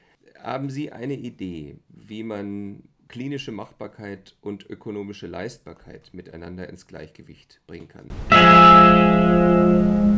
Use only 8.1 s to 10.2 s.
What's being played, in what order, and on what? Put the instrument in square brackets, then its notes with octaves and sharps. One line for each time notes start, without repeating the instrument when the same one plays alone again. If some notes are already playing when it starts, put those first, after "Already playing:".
[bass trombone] F3 [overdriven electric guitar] G#3 [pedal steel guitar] E5 G#5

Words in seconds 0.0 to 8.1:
Haben Sie eine Idee, wie man klinische Machbarkeit und ökonomische Leistbarkeit miteinander ins Gleichgewicht bringen kann?